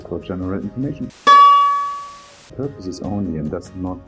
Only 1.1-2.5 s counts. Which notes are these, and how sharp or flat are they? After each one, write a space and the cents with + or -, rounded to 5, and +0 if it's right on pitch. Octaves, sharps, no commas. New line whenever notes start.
C#5 +45